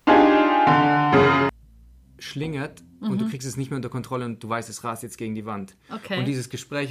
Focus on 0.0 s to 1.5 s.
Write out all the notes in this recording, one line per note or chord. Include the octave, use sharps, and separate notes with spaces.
D4 D#4 F4 G4 G#4 G#5
D3
F#2 C#3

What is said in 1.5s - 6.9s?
schlingert mhm. und du mhm. kriegst es nicht mehr unter Kontrolle und du weißt, es rast jetzt gegen die Wand. Okay. Und dieses Gespräch